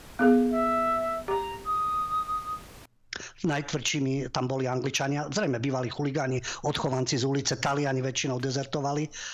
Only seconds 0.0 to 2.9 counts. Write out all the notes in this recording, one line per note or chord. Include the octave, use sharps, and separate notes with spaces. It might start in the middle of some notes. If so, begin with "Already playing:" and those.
B3 G#4 A4
E5
G4 A#5
D#6